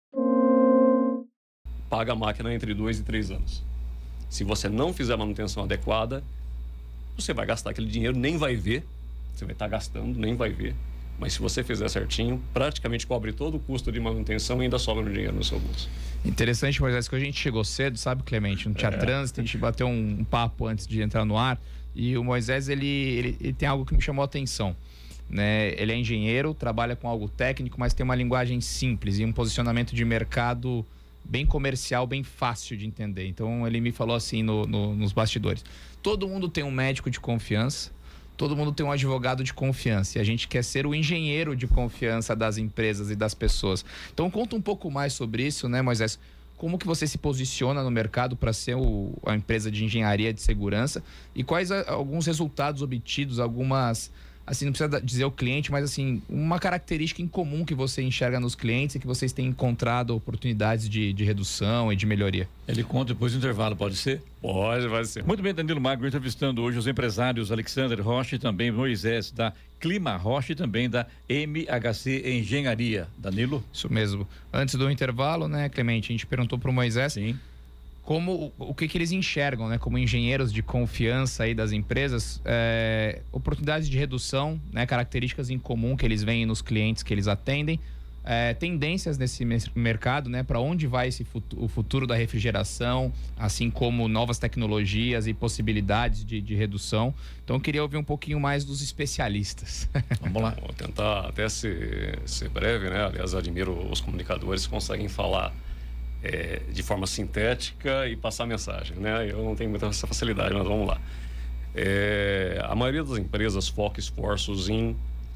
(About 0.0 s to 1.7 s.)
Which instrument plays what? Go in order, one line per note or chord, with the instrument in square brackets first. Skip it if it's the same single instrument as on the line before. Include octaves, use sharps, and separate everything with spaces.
[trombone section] A#3 C4 C#4 C5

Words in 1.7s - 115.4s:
paga a máquina entre dois e três anos. Se você não fizer a manutenção adequada, você vai gastar aquele dinheiro, nem vai ver, você vai estar gastando, nem vai ver. Mas se você fizer certinho, praticamente cobre todo o custo de manutenção e ainda sobra um dinheiro no seu bolso. Interessante, mas que a gente chegou cedo, sabe, Clemente? Não tinha é. trânsito, a gente bateu um, um papo antes de entrar no ar. E o Moisés, ele, ele, ele tem algo que me chamou a atenção. Né? Ele é engenheiro, trabalha com algo técnico, mas tem uma linguagem simples e um posicionamento de mercado bem comercial, bem fácil de entender. Então ele me falou assim no, no, nos bastidores: todo mundo tem um médico de confiança, todo mundo tem um advogado de confiança e a gente quer ser o engenheiro de confiança das empresas e das pessoas. Então conta um pouco mais sobre isso, né, Moisés? como que você se posiciona no mercado para ser o, a empresa de engenharia de segurança e quais a, alguns resultados obtidos, algumas assim, não precisa dizer o cliente, mas assim, uma característica em comum que você enxerga nos clientes e que vocês têm encontrado oportunidades de, de redução e de melhoria. Ele conta depois do intervalo, pode ser? Pode, pode ser. Muito bem, Danilo Magro, entrevistando hoje os empresários Alexander Rocha e também Moisés da Clima Rocha e também da MHC Engenharia. Danilo? Isso mesmo. Antes do intervalo, né, Clemente, a gente perguntou para o Moisés. Sim como o que, que eles enxergam, né, como engenheiros de confiança aí das empresas, é, oportunidades de redução, né, características em comum que eles veem nos clientes que eles atendem, é, tendências nesse mercado, né, para onde vai esse futuro, o futuro da refrigeração, assim como novas tecnologias e possibilidades de, de redução. Então, eu queria ouvir um pouquinho mais dos especialistas. Vamos lá. Vou tentar até ser, ser breve, né? Aliás, admiro os comunicadores que conseguem falar é, de forma sintética e passar mensagem, né? Eu não tenho muita facilidade, mas vamos lá. É, a maioria das empresas foca esforços em